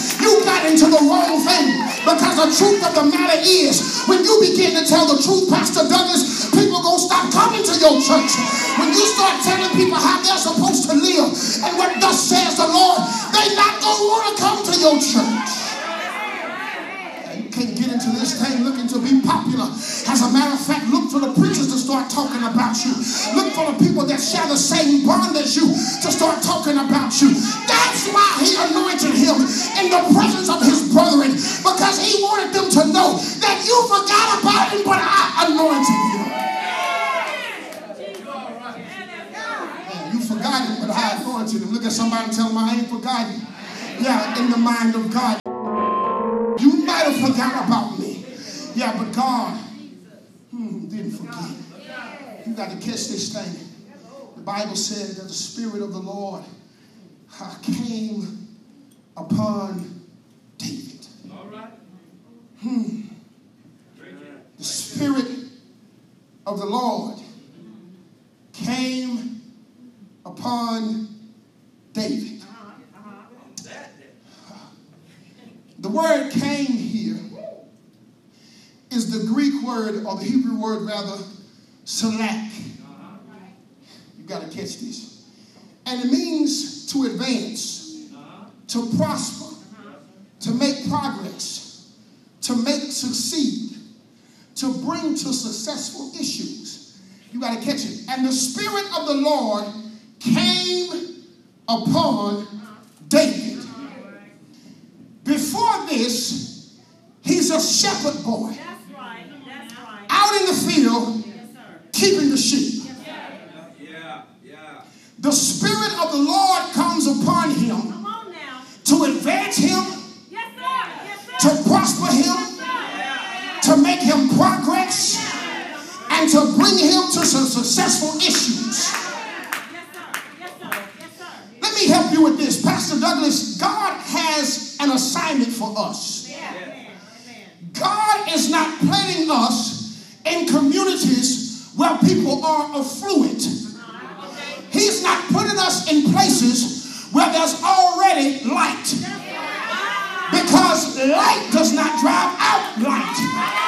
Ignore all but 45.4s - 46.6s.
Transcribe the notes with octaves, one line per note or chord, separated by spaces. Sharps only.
B2 A3
G#3 F4
G2 C4 E5
A3 A#3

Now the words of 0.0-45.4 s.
you got into the wrong thing because the truth of the matter is when you begin to tell the truth, Pastor Douglas, people gonna stop coming to your church. When you start telling people how they're supposed to live and what thus says the Lord, they not gonna want to come to your church. Into this thing looking to be popular. As a matter of fact, look for the preachers to start talking about you. Look for the people that share the same bond as you to start talking about you. That's why he anointed him in the presence of his brethren because he wanted them to know that you forgot about him, but I anointed you. You forgot him, but I anointed him. Look at somebody and tell them I ain't forgotten. Yeah, in the mind of God.